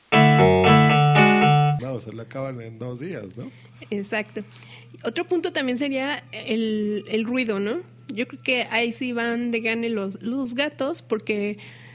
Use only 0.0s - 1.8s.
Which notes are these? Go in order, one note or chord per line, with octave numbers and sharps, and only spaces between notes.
D3 A3 E4
F#2
D3 A3 E4
D3
G#3 D4 F#4
D3